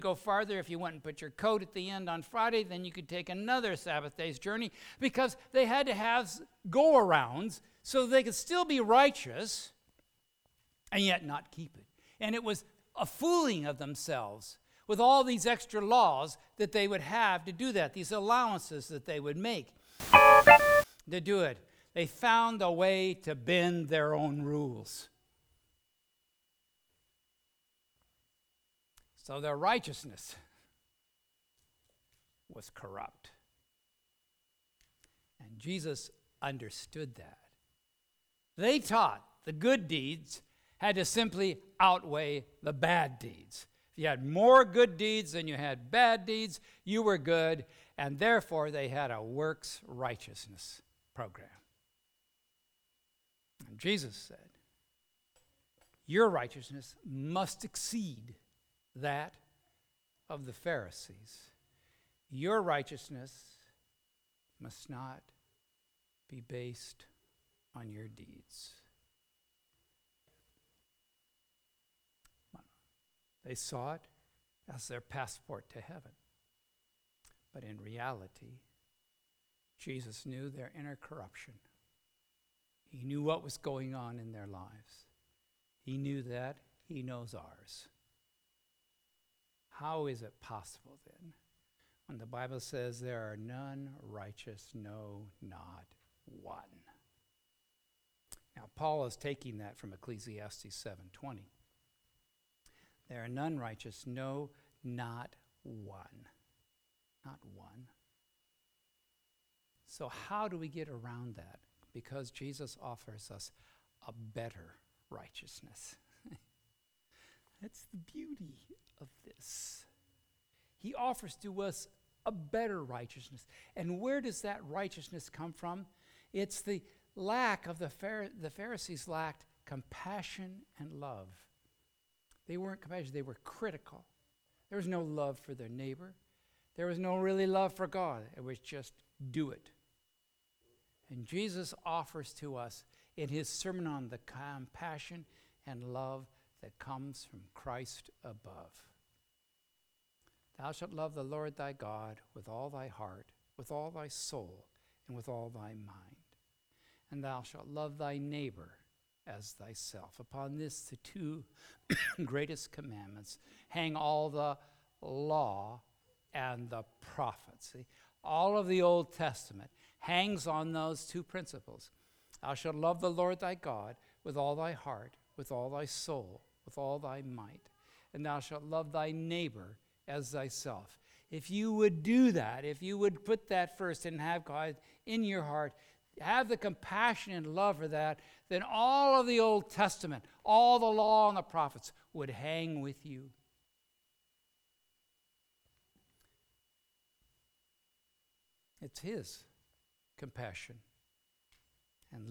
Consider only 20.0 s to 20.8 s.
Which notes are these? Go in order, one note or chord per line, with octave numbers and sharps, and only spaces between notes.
A4 C#5 D5 G#5 B5
D5 F5 A5
D5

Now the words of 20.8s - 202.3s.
to do it. They found a way to bend their own rules. So their righteousness was corrupt. And Jesus understood that. They taught the good deeds had to simply outweigh the bad deeds. If you had more good deeds than you had bad deeds, you were good, and therefore they had a works righteousness program. And Jesus said, Your righteousness must exceed that of the Pharisees. Your righteousness must not be based on your deeds. They saw it as their passport to heaven. But in reality, Jesus knew their inner corruption. He knew what was going on in their lives. He knew that. He knows ours. How is it possible then, when the Bible says there are none righteous, no, not one? Now, Paul is taking that from Ecclesiastes 7:20. There are none righteous, no, not one. Not one. So, how do we get around that? Because Jesus offers us a better righteousness. That's the beauty of this. He offers to us a better righteousness. And where does that righteousness come from? It's the lack of the, the Pharisees lacked compassion and love. They weren't compassionate, they were critical. There was no love for their neighbor. There was no really love for God. It was just do it. And Jesus offers to us in his sermon on the compassion and love that comes from Christ above. Thou shalt love the Lord thy God with all thy heart, with all thy soul, and with all thy mind. And thou shalt love thy neighbor as thyself. Upon this, the two greatest commandments hang all the law and the prophets. See, all of the Old Testament hangs on those two principles. Thou shalt love the Lord thy God with all thy heart, with all thy soul, with all thy might, and thou shalt love thy neighbor as thyself. If you would do that, if you would put that first and have God in your heart, have the compassion and love for that, then all of the Old Testament, all the law and the prophets would hang with you. It's His compassion and